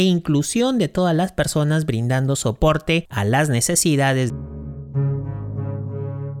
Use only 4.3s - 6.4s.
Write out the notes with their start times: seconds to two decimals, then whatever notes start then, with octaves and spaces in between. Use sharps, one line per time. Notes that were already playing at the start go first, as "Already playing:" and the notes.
Already playing: D2 C#3
4.93 G#1 G#2 C#3
5.25 C#3
5.57 C#3
5.88 C#3